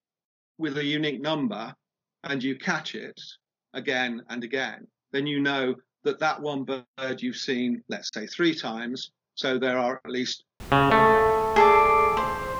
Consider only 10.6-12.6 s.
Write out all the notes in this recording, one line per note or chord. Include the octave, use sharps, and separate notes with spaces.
C#3
A3
G#4 A4 D5
C5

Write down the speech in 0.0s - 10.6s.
with a unique number and you catch it again and again, then you know that that one bird you've seen, let's say three times, so there are at least